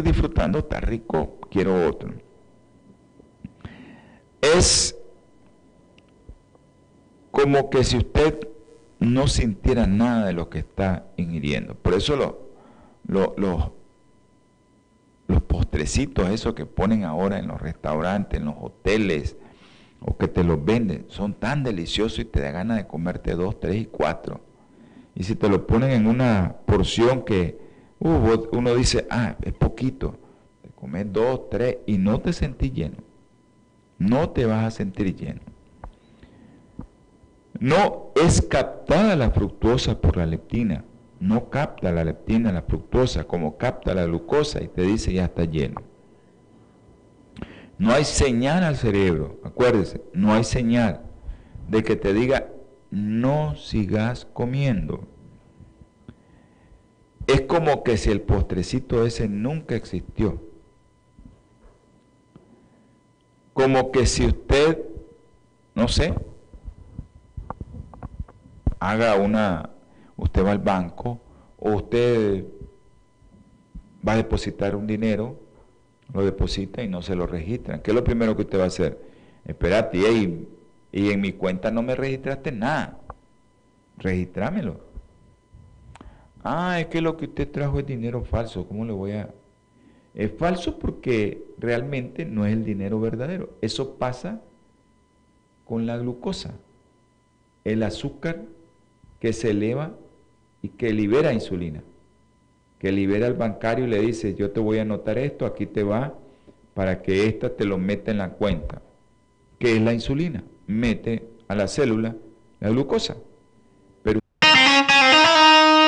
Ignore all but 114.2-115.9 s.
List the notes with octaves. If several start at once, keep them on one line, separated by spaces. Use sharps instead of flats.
D#4
C4
C#4
C#4
C4
D#4
E4
D#4